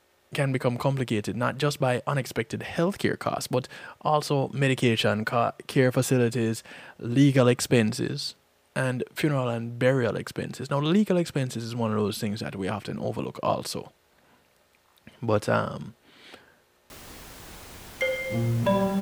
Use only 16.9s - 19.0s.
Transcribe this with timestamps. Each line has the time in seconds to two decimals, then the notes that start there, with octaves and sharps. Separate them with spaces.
18.01 C5 C7
18.30 A#2
18.66 G3 D5 B5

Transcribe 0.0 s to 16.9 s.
can become complicated not just by unexpected healthcare costs, but also medication, ca- care facilities, legal expenses, and funeral and burial expenses. Now, legal expenses is one of those things that we often overlook also. But um,